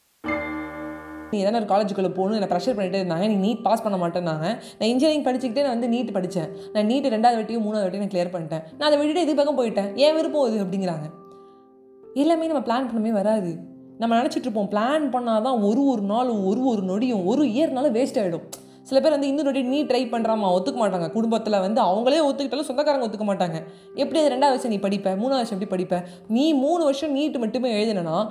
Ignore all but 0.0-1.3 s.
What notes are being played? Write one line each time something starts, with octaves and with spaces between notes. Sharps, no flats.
D#2 D5 C7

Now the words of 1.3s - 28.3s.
நீ எதனா ஒரு காலேஜுக்குள்ளே போகணும் என்னை ப்ரெஷர் பண்ணிட்டே இருந்தாங்க. நீ நீட் பாஸ் பண்ண மாட்டேன்னாங்க. நான் இன்ஜினியரிங் படிச்சுக்கிட்டே நான் வந்து நீட் படித்தேன். நான் நீட் ரெண்டாவது வாட்டியும் மூணாவது வாட்டியும் நான் கிளியர் பண்ணிட்டேன். நான் அதை விட்டுட்டு இது பக்கம் போயிட்டேன். ஏன் விருப்பம் அது அப்படிங்கிறாங்க. எல்லாமே நம்ம பிளான் பண்ணவே வராது. நம்ம நினச்சிட்டு இருப்போம். பிளான் பண்ணால் தான் ஒரு ஒரு நாளும் ஒரு ஒரு நொடியும் ஒரு இயர்னாலும் வேஸ்ட் ஆகிடும் சில பேர் வந்து இன்னொரு நீ ட்ரை பண்ணுறாமா ஒத்துக்க மாட்டாங்க. குடும்பத்தில் வந்து அவங்களே ஒத்துக்கிட்டாலும் சொந்தக்காரங்க ஒத்துக்க மாட்டாங்க. எப்படி அது ரெண்டாவது வருஷம் நீ படிப்ப? மூணாவது வருஷம் எப்படி படிப்ப? நீ மூணு வருஷம் நீட் மட்டுமே எழுதுனா